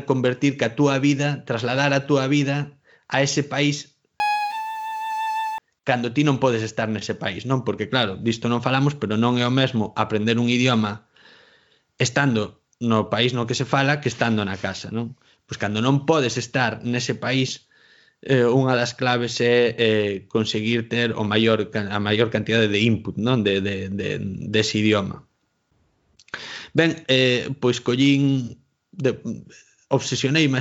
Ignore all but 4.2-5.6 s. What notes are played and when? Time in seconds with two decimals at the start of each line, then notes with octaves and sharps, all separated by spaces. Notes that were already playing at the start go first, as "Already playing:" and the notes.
Already playing: G#5
4.55 A5